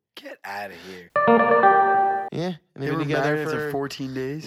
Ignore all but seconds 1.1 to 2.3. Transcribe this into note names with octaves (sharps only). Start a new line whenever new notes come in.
D5
A#3
D5
D5
G4